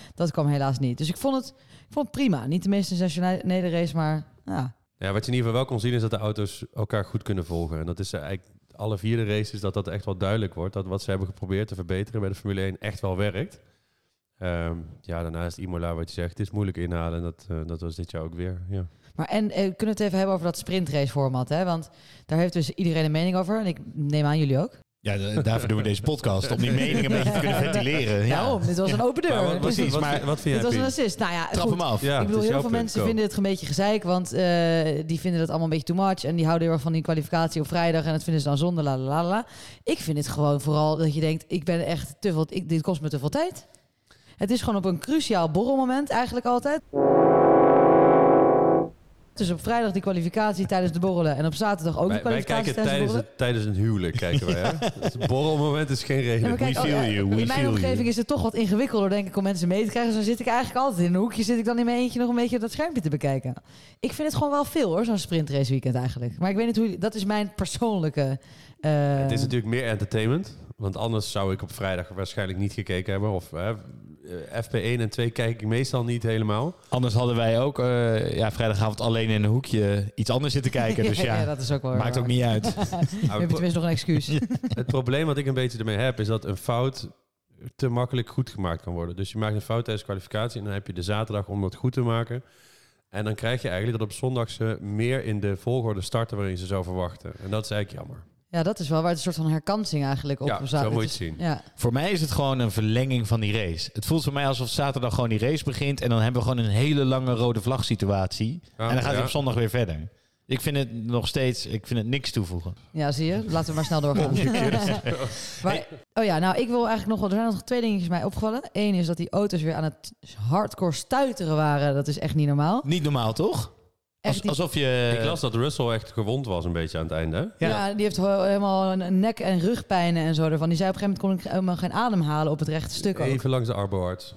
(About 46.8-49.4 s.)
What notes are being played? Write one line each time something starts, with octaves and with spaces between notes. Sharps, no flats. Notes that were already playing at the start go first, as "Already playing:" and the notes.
A1 C#3 E3 C4 F#4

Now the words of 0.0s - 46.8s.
Dat kwam helaas niet. Dus ik vond het, ik vond het prima. Niet de meest sensationele race, maar ja. Ja, wat je in ieder geval wel kon zien is dat de auto's elkaar goed kunnen volgen. En dat is eigenlijk alle vier de races dat dat echt wel duidelijk wordt. Dat wat ze hebben geprobeerd te verbeteren bij de Formule 1 echt wel werkt. Ehm, ja, daarnaast Imola, wat je zegt, het is moeilijk inhalen. En dat, eh, dat was dit jaar ook weer. Ja. Maar en eh, kunnen we het even hebben over dat sprintrace format, hè? Want daar heeft dus iedereen een mening over. En ik neem aan jullie ook. Ja, daarvoor doen we deze podcast. Om die meningen een beetje te kunnen ventileren. Ja. Daarom, dit was een open deur. Maar wat, precies, wat, maar- wat, vind dit jij, was een assist. Nou ja, Trap goed. hem af. Ja, ik bedoel, het heel veel punt, mensen go. vinden het een beetje gezeik, want eh, die vinden het allemaal een beetje too much. En die houden heel erg van die kwalificatie op vrijdag en dat vinden ze dan zonde, la la la la. Ik vind het gewoon vooral dat je denkt, ik ben echt te veel, ik, dit kost me te veel tijd. Het is gewoon op een cruciaal borrelmoment eigenlijk altijd.